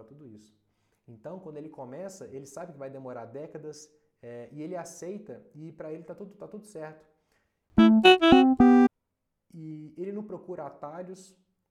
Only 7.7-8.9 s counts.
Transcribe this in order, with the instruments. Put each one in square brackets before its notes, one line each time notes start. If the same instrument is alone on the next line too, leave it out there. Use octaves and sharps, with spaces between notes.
[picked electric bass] A3 [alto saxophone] E4
[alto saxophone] F#4
E4
[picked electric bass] C4 [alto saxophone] F#4
[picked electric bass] B3 [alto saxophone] G4